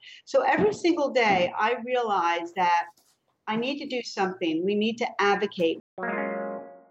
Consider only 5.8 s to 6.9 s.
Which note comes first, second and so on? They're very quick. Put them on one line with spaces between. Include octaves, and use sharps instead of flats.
F#3 A#3 G#3 F4 C#4